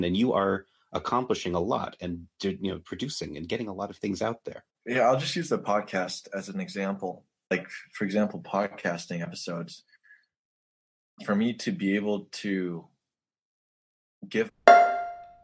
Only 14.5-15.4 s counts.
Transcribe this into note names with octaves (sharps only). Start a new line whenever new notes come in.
F5